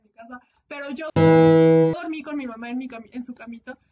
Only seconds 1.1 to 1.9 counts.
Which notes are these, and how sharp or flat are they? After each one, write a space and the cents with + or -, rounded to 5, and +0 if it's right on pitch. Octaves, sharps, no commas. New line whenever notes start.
E3 -25